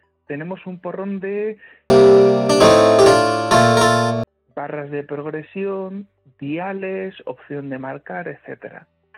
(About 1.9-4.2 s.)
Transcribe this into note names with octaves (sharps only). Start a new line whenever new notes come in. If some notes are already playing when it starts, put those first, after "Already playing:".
Already playing: C3 G3 A#3 D4
D4
A2 A3 C4 D#4
G4
D4 F4
A#2 A3 F4 A4
A#4
F4 A4